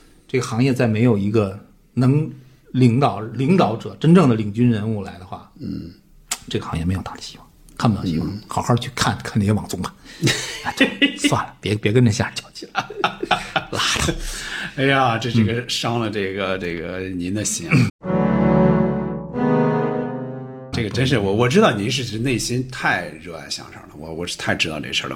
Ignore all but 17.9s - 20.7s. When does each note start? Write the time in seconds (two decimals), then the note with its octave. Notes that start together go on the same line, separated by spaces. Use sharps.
18.05 C#2 D3 E3 F#3 A3
19.35 C3 D#3 G#3 A#3 B3
20.06 C3